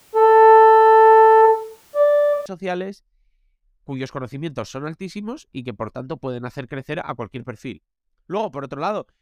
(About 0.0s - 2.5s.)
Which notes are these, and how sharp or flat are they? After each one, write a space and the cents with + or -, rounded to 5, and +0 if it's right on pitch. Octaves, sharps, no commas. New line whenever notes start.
A4 +10
D5 -5